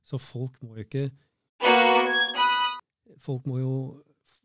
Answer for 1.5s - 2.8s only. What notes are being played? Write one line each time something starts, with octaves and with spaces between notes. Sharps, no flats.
A#3 B3 F#4 B4
G#6
B5 D#6 F#6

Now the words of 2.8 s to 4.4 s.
Folk må jo